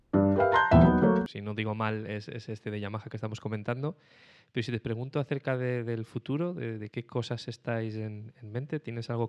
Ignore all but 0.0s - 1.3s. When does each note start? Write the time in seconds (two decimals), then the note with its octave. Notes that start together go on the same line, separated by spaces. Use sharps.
0.13 G2 D4
0.36 G4 A#4 B4 E5 F5
0.52 A5 A#5 C6 F#6 G6
0.71 D#1 E2 B3 E5
0.83 F#3 B3 D#4
1.01 F#3 A3 A#3 C#5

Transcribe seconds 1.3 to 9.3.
si no digo mal, es, este de Yamaha que estamos comentando. Pero si te pregunto acerca del futuro, de, qué cosas estáis en, mente, ¿tienes algo